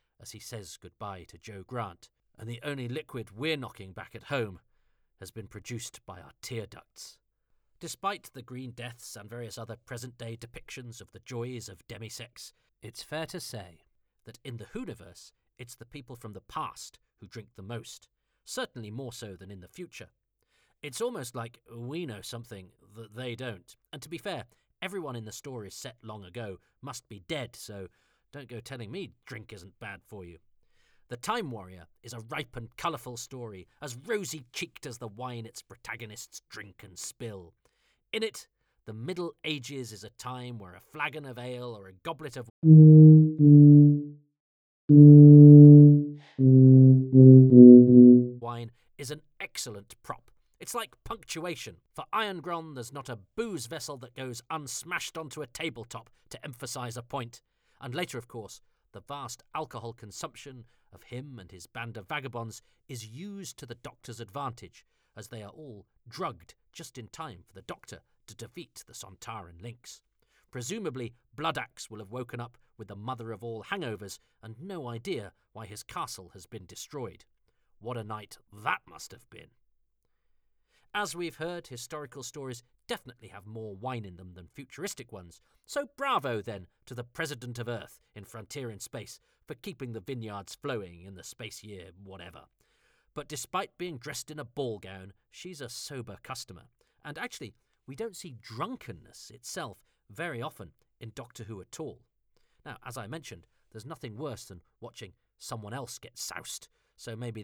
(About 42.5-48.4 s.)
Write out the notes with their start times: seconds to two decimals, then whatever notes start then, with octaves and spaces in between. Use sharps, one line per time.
42.65 D#3
43.40 D3
44.90 D3
46.39 C3
47.14 C3
47.51 B2
47.88 B2